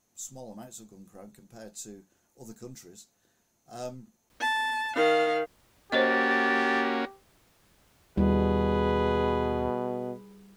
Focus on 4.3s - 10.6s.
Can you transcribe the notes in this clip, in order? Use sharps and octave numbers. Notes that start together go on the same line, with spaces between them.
A5
D#3 F5
A#3 C#4 F#4 G4 C5 C#5 D#5 A6
D#2 B2 G3 E4 G#4 B4